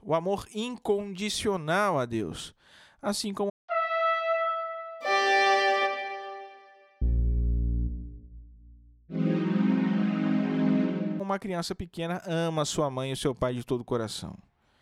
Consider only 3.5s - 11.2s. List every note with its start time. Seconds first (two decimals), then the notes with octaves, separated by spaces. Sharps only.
3.70 E5
5.03 G4 D5
7.01 A#1
9.08 E3 F#3 G#3 C4 D#4